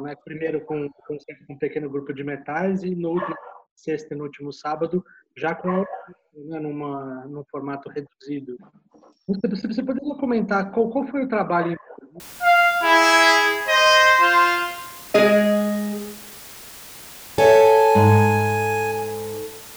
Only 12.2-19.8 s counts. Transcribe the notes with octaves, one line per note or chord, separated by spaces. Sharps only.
F5
E4 G#4
C5 D#5
F4
G#3 G#4 D#5
A4 C#5 E5 G#5
G#2